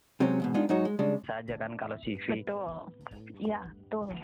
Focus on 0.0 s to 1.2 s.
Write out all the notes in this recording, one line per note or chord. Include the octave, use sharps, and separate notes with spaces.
C3 F#3 G#3 C4 C#4
E2 G#2 B2
G#3 B3 D4 D#4 F4
G#2 F#3 D#4 F#4 C#5
G#3
C#3 G3 G#3 D4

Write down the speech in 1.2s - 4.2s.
saja kan kalau CV. Betul. Ya, betul.